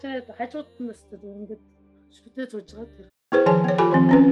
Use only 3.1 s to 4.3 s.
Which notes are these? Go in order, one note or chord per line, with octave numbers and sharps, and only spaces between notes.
B3 E4 G#4 B4 C5
D#3 F3 G#4 C#5 G#5 A5
B3 C#5
F4 G4 A4 C#5 G#5 B5
D#3 F3 C4
C4 C#4 B4